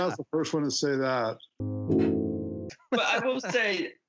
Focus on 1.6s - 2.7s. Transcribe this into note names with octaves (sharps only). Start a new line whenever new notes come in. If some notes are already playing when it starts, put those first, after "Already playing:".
Already playing: G#2 C4
F#2 E3 A3 D#4 F#4